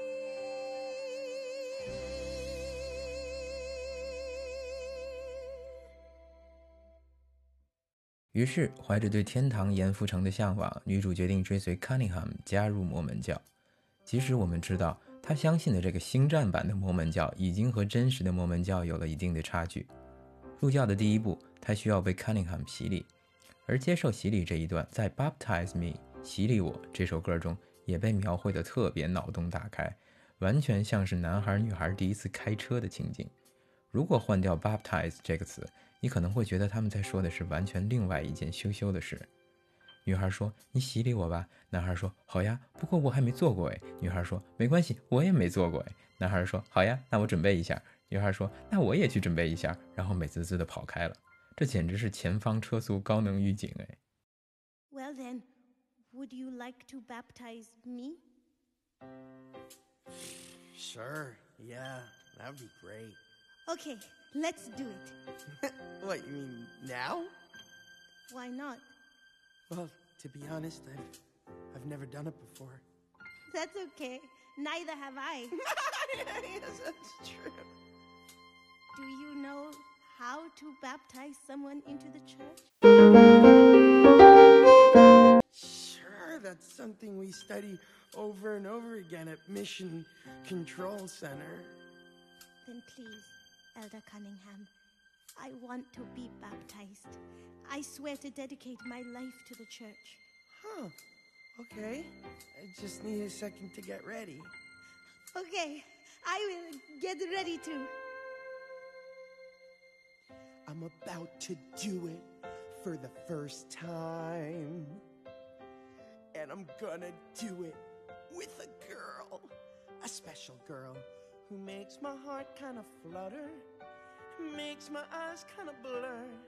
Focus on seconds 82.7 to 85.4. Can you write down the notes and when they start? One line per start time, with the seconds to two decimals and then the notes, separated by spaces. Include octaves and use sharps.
82.83 G#3 A#4
82.98 G#3
83.13 A#3 A#4
83.44 C4 A#4
83.73 G4
84.04 C#4 A#4
84.19 G4
84.35 A#4
84.65 C5
84.95 A#3 C5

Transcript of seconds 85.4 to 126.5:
Sure, that's something we study over and over again at Mission Control Center. Then please, Elder Cunningham, I want to be baptized. I swear to dedicate my life to the church. Huh. Okay. I just need a second to get ready. Okay, I will get ready too. I'm about to do it. for the first time. And I'm gonna do it with a girl, a special girl who makes my heart kind of flutter, makes my eyes kind of blur.